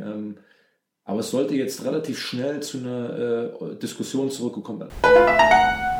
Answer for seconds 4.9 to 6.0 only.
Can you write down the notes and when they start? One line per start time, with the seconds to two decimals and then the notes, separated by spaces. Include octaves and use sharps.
5.04 B4
5.16 F4
5.27 E5
5.39 A#5
5.51 F#5